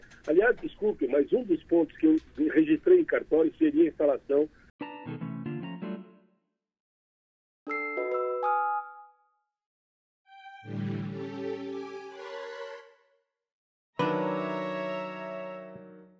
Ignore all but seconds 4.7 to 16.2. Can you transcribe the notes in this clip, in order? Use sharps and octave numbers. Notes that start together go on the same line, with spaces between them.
D4 B4 A5 A#5
B2 D#3 G#3 A4
C3 E3 A3 C#4
D3 A#3 D4 F4
F3 A3 C#4 F5 A#5
F#3 G3 A3 D4 F4
D4 A4 E6 C7
F#4 B4 D#5
B4 E6
G#5 D#6 F6
G5
A2 D3 E3 G3
C#4 G4 A4
G4 G#5 D6
A#4 C#5 A5 B5 C6 F#6
D#3 F#3 D4 B4 C#5 E5 A#5